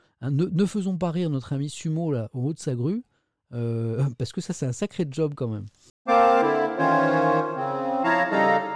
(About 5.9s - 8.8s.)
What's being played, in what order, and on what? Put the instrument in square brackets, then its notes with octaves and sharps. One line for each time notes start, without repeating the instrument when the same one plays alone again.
[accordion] A#3 C4 C5 F5 A5 D6
D3 E4
D#3 E3 C#4 F4 C5 C#5
C#3 C4
F3 E4 C#5 F5 A5 A#5
C#3 G3 D#4 A4 F5 A#5